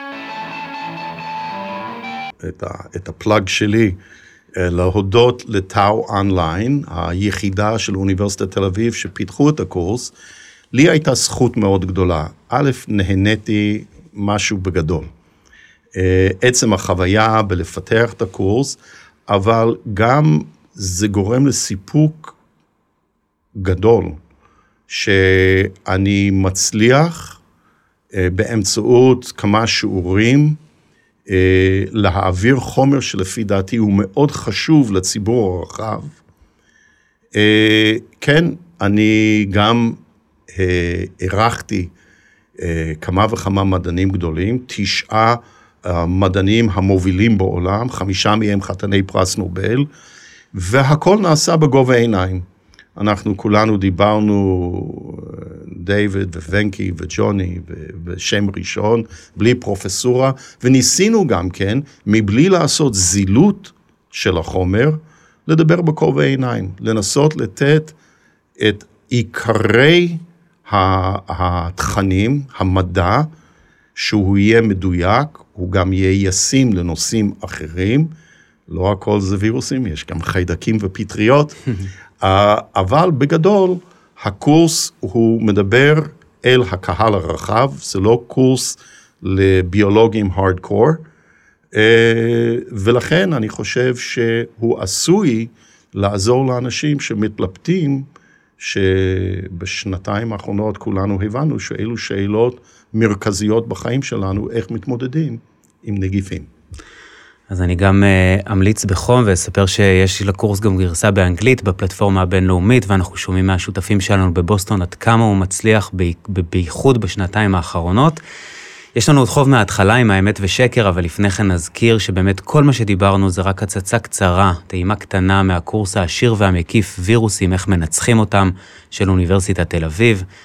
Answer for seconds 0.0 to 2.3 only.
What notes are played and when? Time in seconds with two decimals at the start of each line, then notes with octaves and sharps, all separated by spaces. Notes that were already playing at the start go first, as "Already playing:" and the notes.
Already playing: C#4
0.12 A3
0.29 E2 A5
0.47 C#4 A5
0.64 C#4
0.74 A5
0.81 E3
0.97 E2 A5
1.17 E2 A5
1.34 A2
1.52 G3
1.69 A2
1.87 A#3
2.04 A#3 G5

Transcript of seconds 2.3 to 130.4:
את, ה, את הפלאג שלי, אה, להודות לטאו אונליין, היחידה של אוניברסיטת תל אביב שפיתחו את הקורס. לי הייתה זכות מאוד גדולה. א', נהניתי משהו בגדול. עצם החוויה בלפתח את הקורס, אבל גם זה גורם לסיפוק גדול, שאני מצליח אה, באמצעות כמה שיעורים אה, להעביר חומר שלפי דעתי הוא מאוד חשוב לציבור הרחב. אה, כן, אני גם אירחתי כמה וכמה מדענים גדולים, תשעה מדענים המובילים בעולם, חמישה מהם חתני פרס נובל, והכל נעשה בגובה העיניים. אנחנו כולנו דיברנו, דיוויד וונקי וג'וני ושם ראשון, בלי פרופסורה, וניסינו גם כן, מבלי לעשות זילות של החומר, לדבר בגובה העיניים, לנסות לתת את עיקרי התכנים, המדע, שהוא יהיה מדויק, הוא גם יהיה ישים לנושאים אחרים, לא הכל זה וירוסים, יש גם חיידקים ופטריות, אה, אבל בגדול הקורס הוא מדבר אל הקהל הרחב, זה לא קורס לביולוגים הארדקור, אה, ולכן אני חושב שהוא עשוי לעזור לאנשים שמתלבטים, שבשנתיים האחרונות כולנו הבנו שאלו שאלות מרכזיות בחיים שלנו, איך מתמודדים עם נגיפים. אז אני גם uh, אמליץ בחום ואספר שיש לקורס גם גרסה באנגלית בפלטפורמה הבינלאומית, ואנחנו שומעים מהשותפים שלנו בבוסטון עד כמה הוא מצליח, בייחוד בשנתיים האחרונות. יש לנו עוד חוב מההתחלה עם האמת ושקר, אבל לפני כן נזכיר שבאמת כל מה שדיברנו זה רק הצצה קצרה, טעימה קטנה מהקורס העשיר והמקיף וירוסים, איך מנצחים אותם, של אוניברסיטת תל אביב.